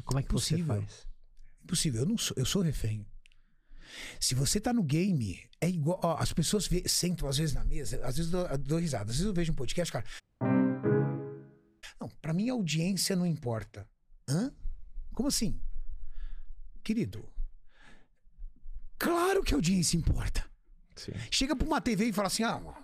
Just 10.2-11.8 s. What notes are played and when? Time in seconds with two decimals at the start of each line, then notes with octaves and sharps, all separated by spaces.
10.41 C3 G3 C4
10.83 C#3 E3 G#3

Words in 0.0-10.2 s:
Como é que Impossível. você faz? Impossível, eu não sou, eu sou refém. Se você tá no game, é igual. Ó, as pessoas vê- sentam às vezes na mesa, às vezes dou, dou risada, às vezes eu vejo um podcast, cara.